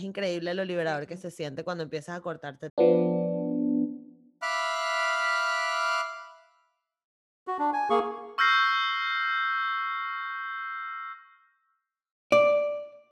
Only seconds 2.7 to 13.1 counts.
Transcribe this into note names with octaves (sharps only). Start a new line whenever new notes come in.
F3 B3 D4
E5 F5 B5 D6 F6 F#6
F#4
D4
G#5
A#3 G#4 C#6
C#6 E6 F6 G6 A#6 C7
D5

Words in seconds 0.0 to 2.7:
es increíble lo liberador que se siente cuando empiezas a cortarte